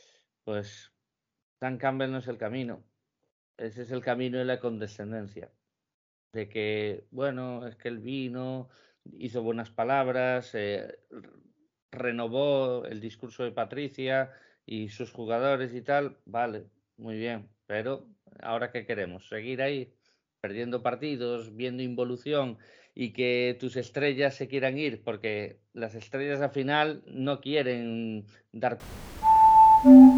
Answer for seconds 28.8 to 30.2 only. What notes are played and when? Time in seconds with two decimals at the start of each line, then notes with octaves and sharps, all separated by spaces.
29.23 A5
29.85 C4 D5
30.00 G#5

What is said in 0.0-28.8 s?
pues Dan Campbell no es el camino. Ese es el camino de la condescendencia. De que, bueno, es que él vino, hizo buenas palabras, eh, renovó el discurso de Patricia y sus jugadores y tal, vale, muy bien, pero ahora qué queremos, seguir ahí perdiendo partidos, viendo involución y que tus estrellas se quieran ir, porque las estrellas al final no quieren dar